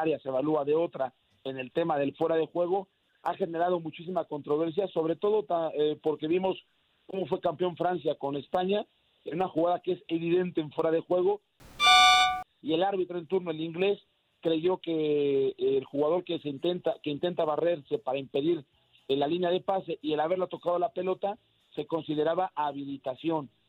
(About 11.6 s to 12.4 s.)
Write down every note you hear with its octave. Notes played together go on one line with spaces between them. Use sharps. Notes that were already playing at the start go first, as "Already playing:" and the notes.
F#5 D6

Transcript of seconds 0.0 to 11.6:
área se evalúa de otra en el tema del fuera de juego, ha generado muchísima controversia, sobre todo eh, porque vimos cómo fue campeón Francia con España, en una jugada que es evidente en fuera de juego,